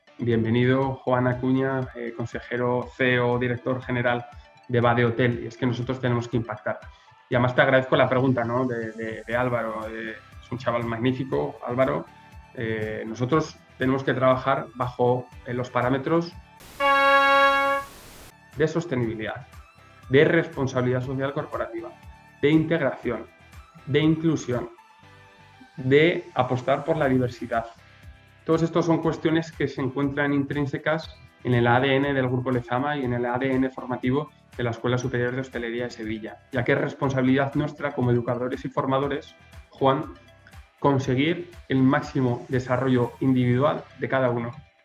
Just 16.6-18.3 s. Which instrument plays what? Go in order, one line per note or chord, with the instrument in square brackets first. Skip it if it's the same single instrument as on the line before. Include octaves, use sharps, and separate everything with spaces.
[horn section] C#4 C#5